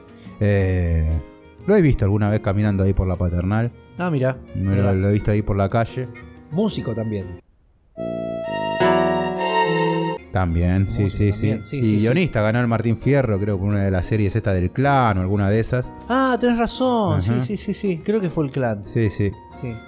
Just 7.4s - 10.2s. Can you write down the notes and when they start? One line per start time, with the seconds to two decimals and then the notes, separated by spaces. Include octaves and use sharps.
7.98 A#1 E5
8.46 G#1 A#5
8.80 E2 F#3 E4 D5
9.38 A4 C5 A#5
9.66 E3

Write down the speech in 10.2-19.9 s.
También, sí, Músico sí, también, sí, Y guionista, ganó el Martín Fierro, creo, por una de las series esta del clan o alguna de esas. Ah, tenés razón. Sí, Ajá. sí, sí, sí. Creo que fue el clan. Sí, sí. Sí.